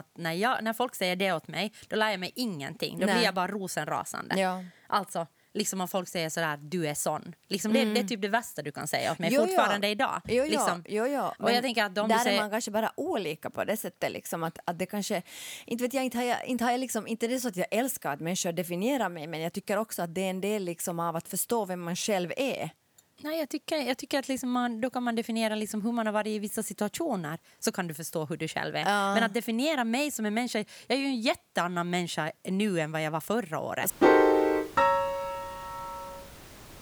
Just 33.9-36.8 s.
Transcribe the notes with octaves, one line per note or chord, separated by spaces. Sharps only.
D#4 F#4 G4 A4 A#4 C5
C#5 A#5 E6 A#6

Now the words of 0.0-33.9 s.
att när, jag, när folk säger det åt mig, då lär jag mig ingenting. Då Nej. blir jag bara rosenrasande. Ja. Alltså, liksom om folk säger sådär, du är sån. Liksom det, det är typ det värsta du kan säga åt mig Jo, fortfarande idag. Jo, liksom. jo, jo. Och jag tänker att de där säger, är man kanske bara olika på det sättet. Liksom, att, att det kanske, inte vet jag, inte har jag, inte har jag liksom, inte det är så att jag älskar att människor definierar mig men jag tycker också att det är en del liksom av att förstå vem man själv är. Nej, jag tycker, jag tycker att liksom man, då kan man definiera liksom hur man har varit i vissa situationer. Så kan du förstå hur du själv är. Ja. Men att definiera mig som en människa... Jag är ju en jätteannan människa nu än vad jag var förra året.